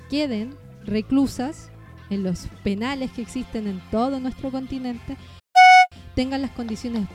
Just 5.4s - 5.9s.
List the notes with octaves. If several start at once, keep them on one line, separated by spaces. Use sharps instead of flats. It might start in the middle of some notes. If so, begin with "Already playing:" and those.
F#5